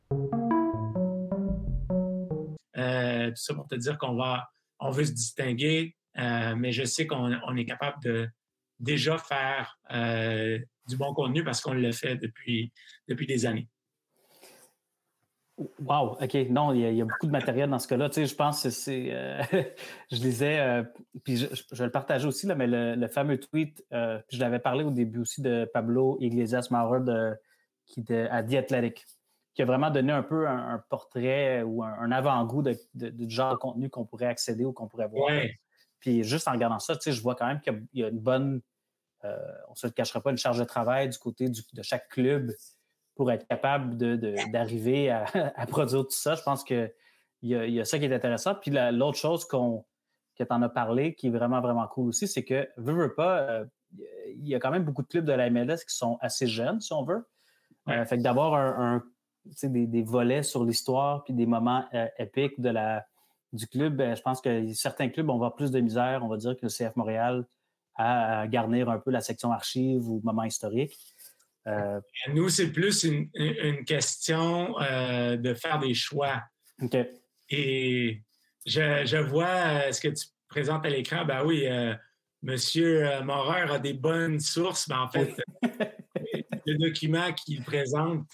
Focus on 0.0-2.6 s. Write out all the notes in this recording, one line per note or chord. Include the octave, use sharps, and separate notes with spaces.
C#3
A#3
E4
A2
F#3
G3
A1
F1
F#3
D#3